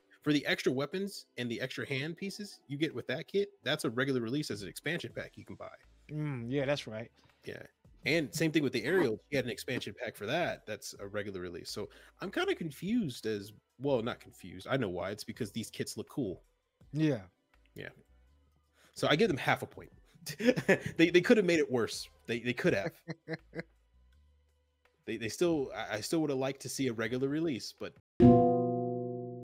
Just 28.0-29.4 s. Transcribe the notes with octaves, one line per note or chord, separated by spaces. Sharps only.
B2 B3 F4